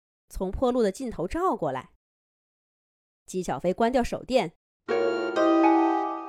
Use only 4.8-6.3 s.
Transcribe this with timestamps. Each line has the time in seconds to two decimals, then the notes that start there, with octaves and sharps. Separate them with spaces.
4.88 A2 F4 F#4 A#4 C#5 F6
5.36 E4 G4 C5 D#5
5.63 F#5 G#5 A5